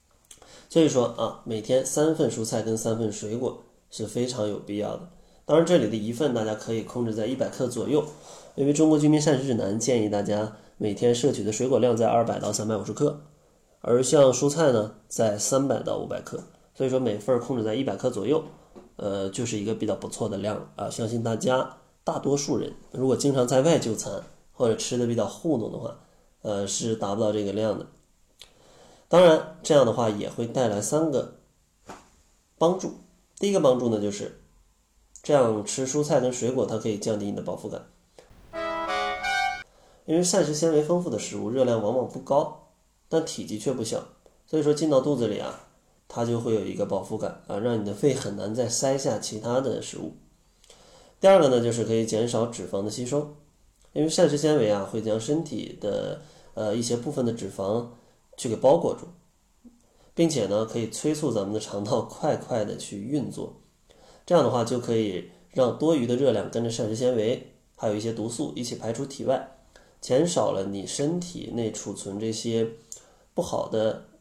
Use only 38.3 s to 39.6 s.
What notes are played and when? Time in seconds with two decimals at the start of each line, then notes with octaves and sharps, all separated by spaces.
38.54 G#3 E4 E5
38.87 G#3 G#4 C#5 D#5 F#5 D6
39.23 F#5 G5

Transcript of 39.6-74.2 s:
因为膳食纤维丰富的食物热量往往不高，但体积却不小，所以说进到肚子里啊。它就会有一个饱腹感啊，让你的肺很难再塞下其他的食物。第二个呢，就是可以减少脂肪的吸收，因为膳食纤维啊会将身体的呃一些部分的脂肪去给包裹住，并且呢可以催促咱们的肠道快快的去运作，这样的话就可以让多余的热量跟着膳食纤维还有一些毒素一起排出体外，减少了你身体内储存这些不好的。